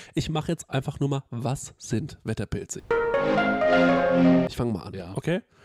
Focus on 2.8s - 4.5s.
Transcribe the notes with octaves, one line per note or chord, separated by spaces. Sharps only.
A#4
D#3 G#3 C4 C#5
F5
F3 C4 F4 G#4 D#5
F5
C#5
C5
C3 F3 C4 C#5
D#5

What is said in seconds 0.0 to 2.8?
Ich mache jetzt einfach nur mal, was sind Wetterpilze?